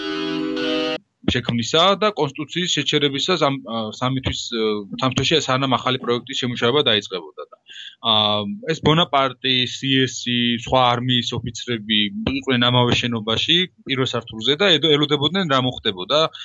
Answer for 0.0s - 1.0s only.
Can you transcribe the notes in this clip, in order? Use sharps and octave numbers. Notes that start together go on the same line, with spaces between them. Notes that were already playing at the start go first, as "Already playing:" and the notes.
Already playing: E3 D#4 G4
C4
B4
D3
D#3 D#5